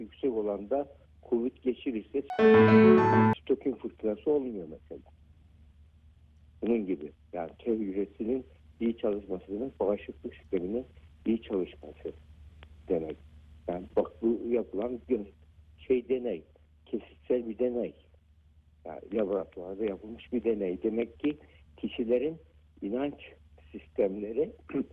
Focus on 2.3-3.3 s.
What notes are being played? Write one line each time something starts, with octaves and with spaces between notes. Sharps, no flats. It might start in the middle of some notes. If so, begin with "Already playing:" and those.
Already playing: F#5
A3
A2
A3
F#3
A2 A5
A2